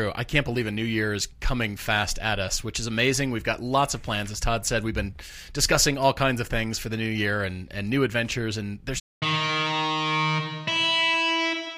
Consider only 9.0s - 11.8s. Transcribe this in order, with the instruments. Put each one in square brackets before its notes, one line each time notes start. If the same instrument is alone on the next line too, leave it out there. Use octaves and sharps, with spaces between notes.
[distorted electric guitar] D#3
E4